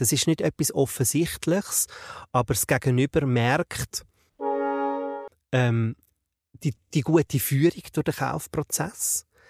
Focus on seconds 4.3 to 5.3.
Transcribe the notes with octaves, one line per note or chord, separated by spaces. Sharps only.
C#4 G#4 A#4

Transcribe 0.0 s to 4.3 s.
Das ist nicht etwas Offensichtliches, aber das Gegenüber merkt